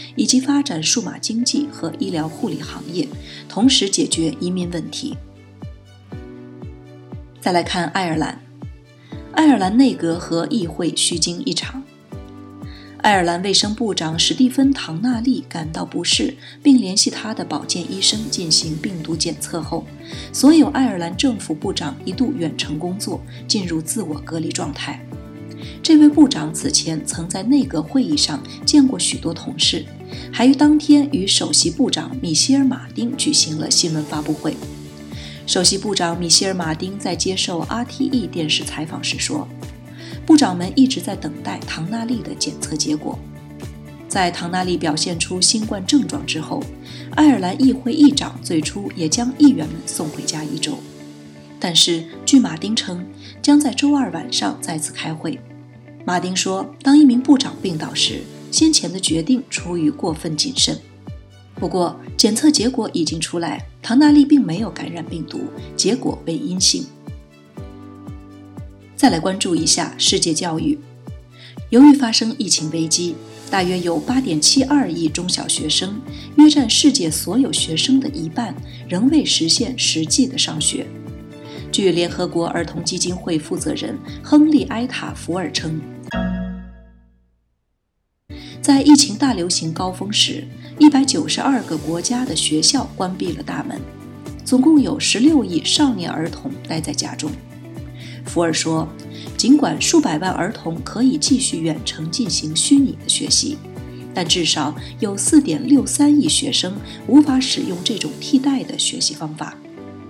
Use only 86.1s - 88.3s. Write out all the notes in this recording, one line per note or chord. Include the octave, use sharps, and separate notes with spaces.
A#1 F#3 A#3 E5 A#5 G#6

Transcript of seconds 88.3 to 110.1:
在疫情大流行高峰时，192个国家的学校关闭了大门，总共有16亿少年儿童待在家中。福尔说。尽管数百万儿童可以继续远程进行虚拟的学习，但至少有4.63亿学生 无法使用这种替代的学习方法。